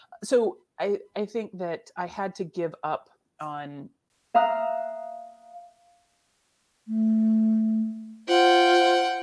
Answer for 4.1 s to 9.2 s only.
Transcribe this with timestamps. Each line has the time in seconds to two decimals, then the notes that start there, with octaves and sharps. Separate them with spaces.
4.34 E5 F5 A#5 D#6 F#6
6.88 A3
8.28 F4 C5 F#5 G5